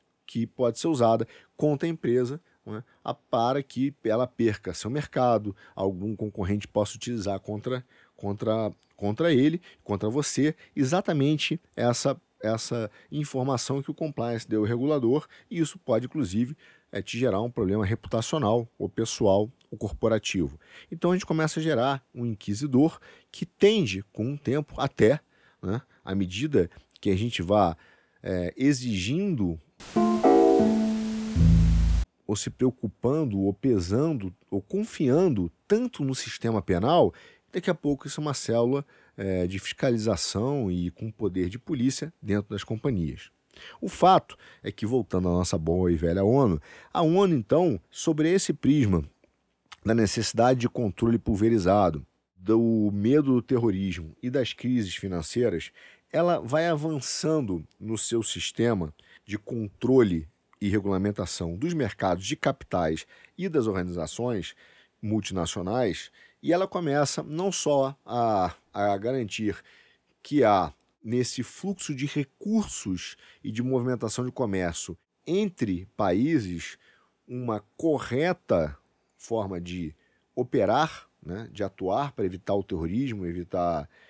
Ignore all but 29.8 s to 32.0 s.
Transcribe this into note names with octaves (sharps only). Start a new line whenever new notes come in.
A3 F4
C#4 E4 G4 A#4 E5 F#5
A3
A1 E2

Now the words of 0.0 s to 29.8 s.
que pode ser usada contra a empresa né, para que ela perca seu mercado, algum concorrente possa utilizar contra, contra, contra ele, contra você, exatamente essa essa informação que o compliance deu ao regulador, e isso pode, inclusive, é, te gerar um problema reputacional, ou pessoal, ou corporativo. Então a gente começa a gerar um inquisidor que tende, com o tempo, até, né, à medida que a gente vá é, exigindo